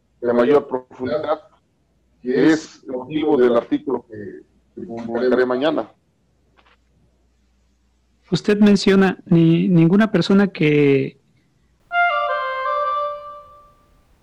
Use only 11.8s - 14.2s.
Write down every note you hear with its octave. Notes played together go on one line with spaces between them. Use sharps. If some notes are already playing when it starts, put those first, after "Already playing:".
F5
D5
C5
D5
D5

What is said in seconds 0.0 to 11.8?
de mayor profundidad, que es el motivo del artículo que, publicaré mañana. Usted menciona ni, ninguna persona que,